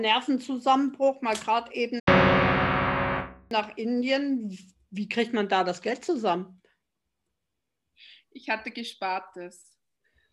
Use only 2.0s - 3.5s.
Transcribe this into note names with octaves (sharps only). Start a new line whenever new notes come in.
G1 C2 F#2 F#3 C4 C#5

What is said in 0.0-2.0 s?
Nervenzusammenbruch mal gerade eben